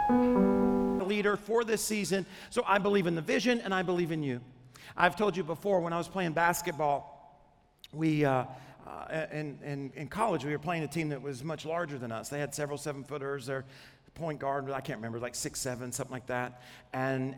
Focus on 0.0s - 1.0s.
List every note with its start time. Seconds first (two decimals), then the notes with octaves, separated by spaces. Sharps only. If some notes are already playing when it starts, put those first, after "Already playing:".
Already playing: G#5
0.09 B3
0.35 G3
0.63 B3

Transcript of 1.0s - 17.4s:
leader for this season, so I believe in the vision and I believe in you. I've told you before when I was playing basketball, we, uh, uh, in, in, in college, we were playing a team that was much larger than us. They had several seven footers. Their point guard, I can't remember, like six, seven, something like that. And,